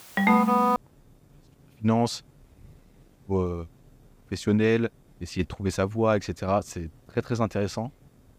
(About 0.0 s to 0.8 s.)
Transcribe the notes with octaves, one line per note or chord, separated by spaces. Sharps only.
G3
A3 B3
B3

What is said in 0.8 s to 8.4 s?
finance, euh, professionnel, essayer de trouver sa voie, etc. C'est très très intéressant.